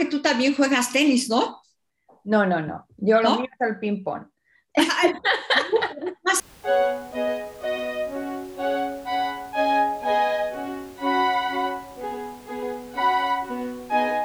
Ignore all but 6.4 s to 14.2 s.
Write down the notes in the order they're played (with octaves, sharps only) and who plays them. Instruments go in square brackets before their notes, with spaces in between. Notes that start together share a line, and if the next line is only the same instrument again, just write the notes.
[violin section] B3 G#4 C#5 F#5
B3 G#4 D#5
B3 F#4 D#5
C#4 F#4
C#4 G#4 C#5 F#5
C#4 G#4 F#5 B5
C#4 G#4 D#5 G#5
B3 G#4 D#5 G#5
C#4 F#4
C#4 F#4 F#5 B5
C#4 F#4
B3 G#4
B3 G#4
C#4 F#4 F#5 B5
B3 F#4
B3 D#4 G#4 D#5 G#5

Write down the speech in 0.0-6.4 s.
que tú también juegas tenis, ¿no? No, no, no. Yo lo mío es el ping-pong. más